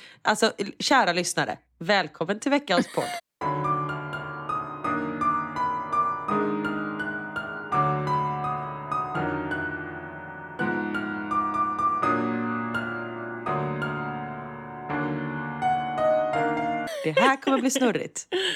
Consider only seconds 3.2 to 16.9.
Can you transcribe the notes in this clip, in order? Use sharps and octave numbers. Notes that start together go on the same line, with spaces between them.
D#2 D3 F#3 B5
D6
F6
F6
D#6
F#2 D#3 A#3 D4 D#6
D6
B5
D6
G#2 D#3 G#3 D4 D#6
F6
F#6
F6
D2 D3 F#3 D6
B5
D#6
D#6
F2 D#3 F#3 D4 F6
F#6
G#2 F3 B3 F#6
F6
D6
D6
D6
A#2 F#3 A#3 D4 D#6
F6
D2 D3 F#3 A#3 D#6
F6
D#2 D3 F#3 A#3 D4
F#5
D#5
D#2 D#3 A#3 D4 F5
F5